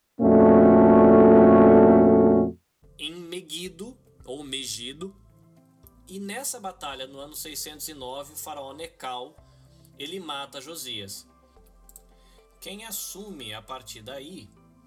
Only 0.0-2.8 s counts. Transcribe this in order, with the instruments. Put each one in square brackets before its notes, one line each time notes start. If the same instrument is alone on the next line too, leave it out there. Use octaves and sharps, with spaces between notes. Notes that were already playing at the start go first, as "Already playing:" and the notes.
[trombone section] F2 A#2 A3 C#4 D4 F#4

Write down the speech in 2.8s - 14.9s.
em Megido ou Megido. E nessa batalha, no ano 609, o faraó Necal ele mata Josias. Quem assume a partir daí